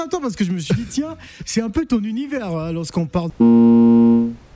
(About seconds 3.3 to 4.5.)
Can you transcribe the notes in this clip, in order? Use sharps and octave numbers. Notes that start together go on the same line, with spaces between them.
A#2